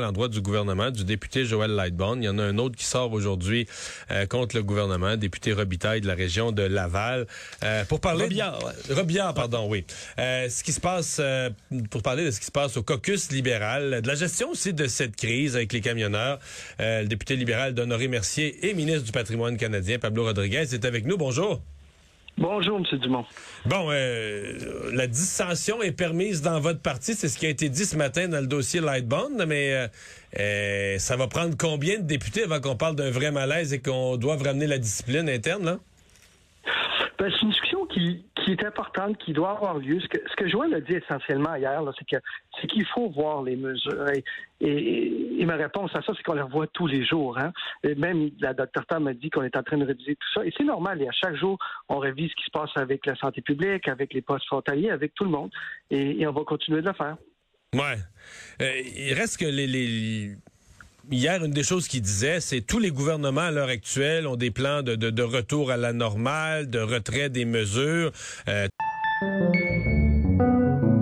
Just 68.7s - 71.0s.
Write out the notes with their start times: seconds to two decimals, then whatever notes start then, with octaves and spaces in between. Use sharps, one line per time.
68.80 A5
69.04 A6
69.22 G3
69.41 F3
69.54 C#7
69.70 A1
69.86 D2
70.24 F#2
70.40 B3
70.66 C#3
70.83 A2